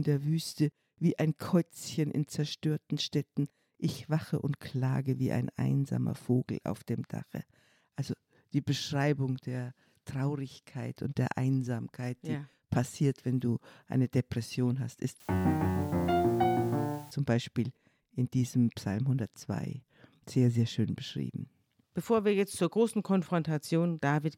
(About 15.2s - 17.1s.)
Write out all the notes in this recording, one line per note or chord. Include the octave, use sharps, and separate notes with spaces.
F#2
D#3
F#2
D3
F2
F3 F5
A#2
F3 F#5
A#2
D3